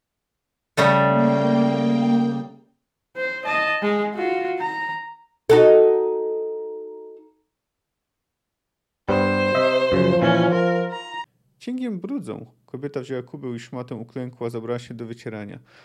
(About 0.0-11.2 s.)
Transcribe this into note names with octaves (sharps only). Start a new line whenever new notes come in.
C#3 G3 A3
A#3 G5
C5
D#5 A5
G#3
F4 F#4
A#5
D#4 F#4 A4
G2 G3 B3 C5
C3 D#5 E5
F#2 C#3 F3
A#2 E3 C#4
F4 A#4
A#5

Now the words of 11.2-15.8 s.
Cięgiem brudzą. Kobieta wzięła kubeł i szmatę uklękła, zabrała się do wycierania.